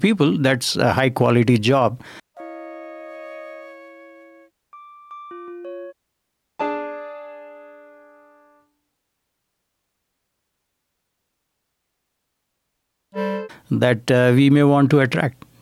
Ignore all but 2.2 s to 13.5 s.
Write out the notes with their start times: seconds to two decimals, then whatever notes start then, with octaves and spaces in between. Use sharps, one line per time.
2.37 E4 C#5 D#5 F5
4.73 D6
5.11 D6
5.31 F4
5.48 F4
5.65 C#5
6.59 D4 G#4 A5
13.15 G3 A4 C5